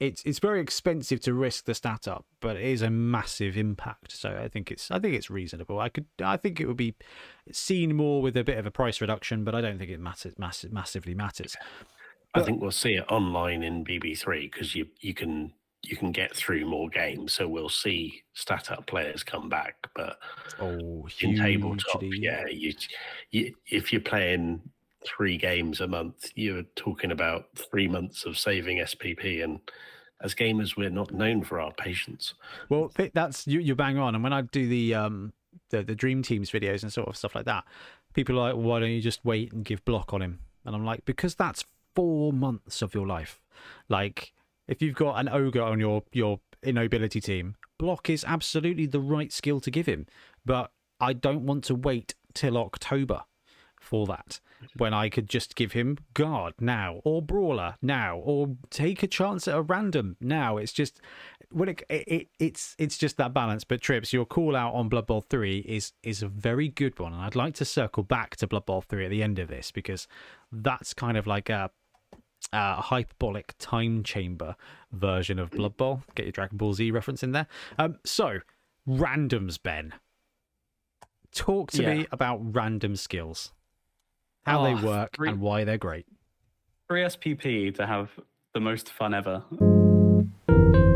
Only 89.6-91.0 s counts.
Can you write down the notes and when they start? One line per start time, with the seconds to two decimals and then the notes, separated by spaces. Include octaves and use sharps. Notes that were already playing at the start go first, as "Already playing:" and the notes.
Already playing: G2 F3 G#3
90.49 G1 F2 E3 A#4
90.74 C5